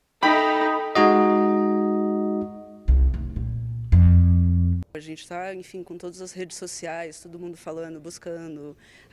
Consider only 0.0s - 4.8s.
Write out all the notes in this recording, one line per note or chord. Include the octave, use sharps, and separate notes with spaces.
D#4 A4 G5 B5
G#3 D#4 F#4 D#5
C2
F1
A#2
F2